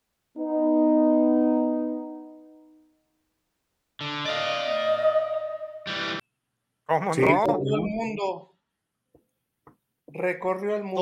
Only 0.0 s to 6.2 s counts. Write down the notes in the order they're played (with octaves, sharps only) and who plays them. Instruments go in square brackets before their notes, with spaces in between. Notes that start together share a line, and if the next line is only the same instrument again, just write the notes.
[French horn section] B3 D#4
[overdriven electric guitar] D3
[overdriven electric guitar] D5 F5 [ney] D#5
[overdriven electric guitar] E3 G3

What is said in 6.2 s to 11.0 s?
¿Cómo no? Todo el mundo recorrió el mundo.